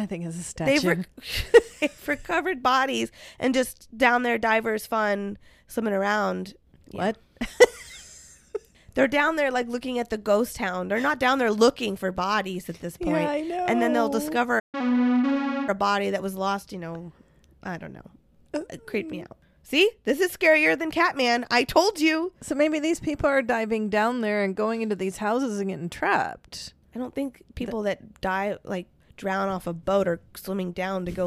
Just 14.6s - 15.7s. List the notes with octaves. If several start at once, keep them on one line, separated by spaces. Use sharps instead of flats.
C#4
B3
C#4